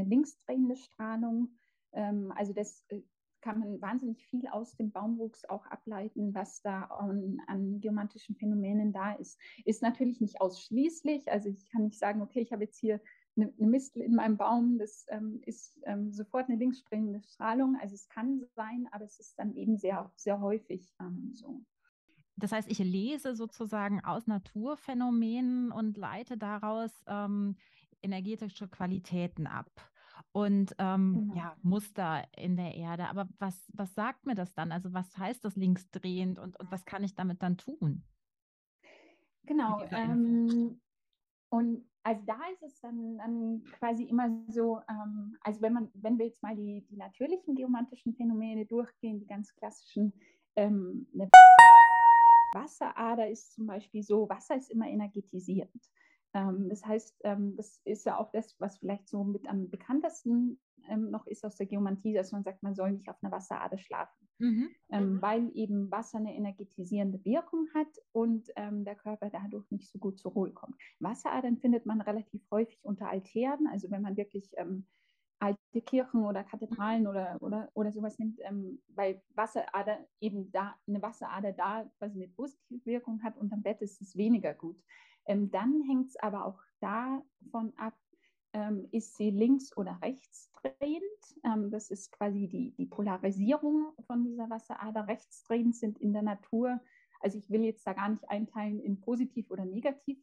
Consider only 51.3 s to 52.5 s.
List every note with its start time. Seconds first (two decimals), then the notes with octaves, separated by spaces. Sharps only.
51.34 F#5
51.59 A#5